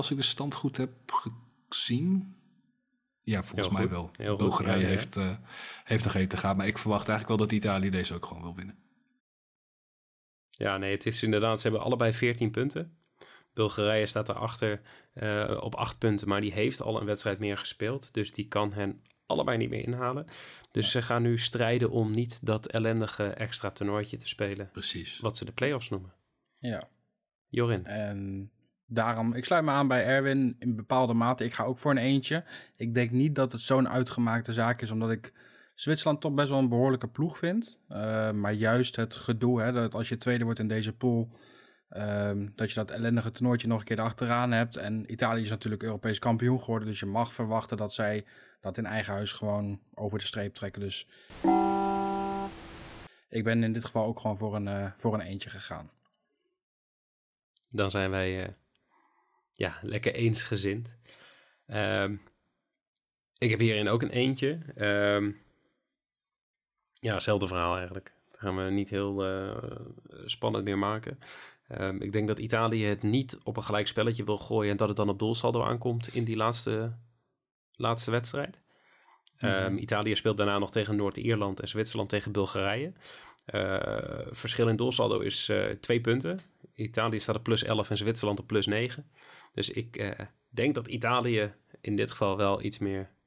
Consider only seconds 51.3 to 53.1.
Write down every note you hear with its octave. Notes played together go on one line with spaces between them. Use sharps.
G3 E4 F#5